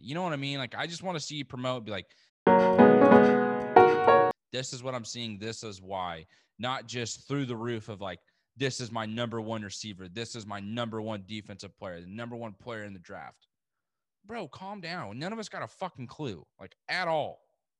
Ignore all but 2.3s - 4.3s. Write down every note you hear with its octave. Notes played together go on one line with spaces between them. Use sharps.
F#3 A#3
G#3 B3
C#4
G#3 B3
F#4 A#4
A#4 C#5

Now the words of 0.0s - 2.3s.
You know what I mean? Like, I just want to see you promote, be like,